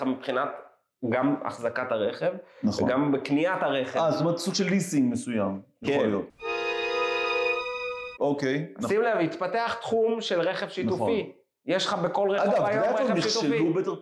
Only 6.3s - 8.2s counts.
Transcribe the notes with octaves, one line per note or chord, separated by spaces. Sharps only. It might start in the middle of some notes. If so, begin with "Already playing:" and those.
F4 G#4 A#4 B4 D#6